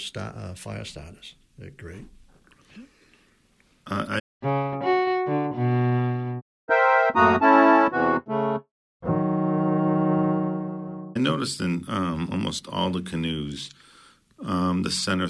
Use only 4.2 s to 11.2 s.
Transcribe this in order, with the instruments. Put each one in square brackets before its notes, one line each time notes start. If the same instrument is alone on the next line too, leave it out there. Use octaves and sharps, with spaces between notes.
[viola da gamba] C#3
F#4
D3
B2
[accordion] A#4 C5 E5 G5
F#2 A2 A#3 F#4 A#5 D#6
A3 C#4 E4 A5
E2 C3 E3 F#4
C#3 A3
[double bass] D#3 F#3